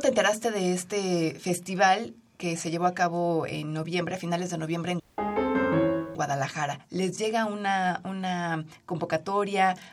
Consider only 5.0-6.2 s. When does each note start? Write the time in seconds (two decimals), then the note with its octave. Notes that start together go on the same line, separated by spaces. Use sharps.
5.18 G#3 G#4
5.36 C4 A4
5.54 F#2 C5
5.72 E3 C#5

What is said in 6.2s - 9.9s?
Guadalajara? ¿Les llega una, una convocatoria?